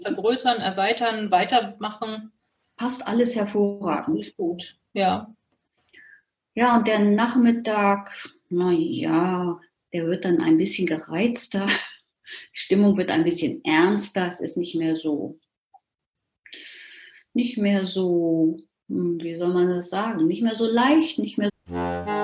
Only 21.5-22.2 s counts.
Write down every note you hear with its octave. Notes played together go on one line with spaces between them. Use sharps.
F2
D#3 G#3